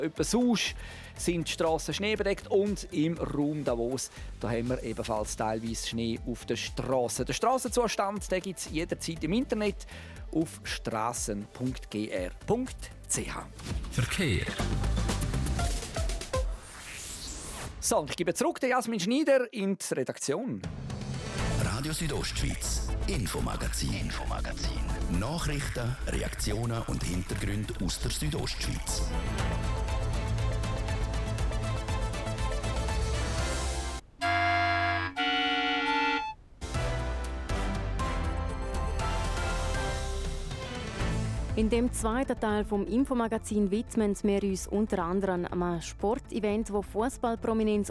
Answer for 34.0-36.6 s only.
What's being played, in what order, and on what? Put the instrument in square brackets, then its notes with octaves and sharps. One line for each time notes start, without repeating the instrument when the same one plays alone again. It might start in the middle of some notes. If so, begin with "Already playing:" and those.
[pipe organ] F#2 E4 G#6 [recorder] F5
[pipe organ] C#4 D4 A#4 [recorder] F#5
[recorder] A5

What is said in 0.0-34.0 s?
etwa Susch, sind die Straßen schneebedeckt und im Raum Davos, da haben wir ebenfalls teilweise Schnee auf der Straße. Der Straßenzustand gibt es jederzeit im Internet auf straßen.gr.ch. Verkehr. So, ich gebe zurück den Jasmin Schneider in die Redaktion. Radio Südostschweiz, Infomagazin, Infomagazin. Nachrichten, Reaktionen und Hintergründe aus der Südostschweiz.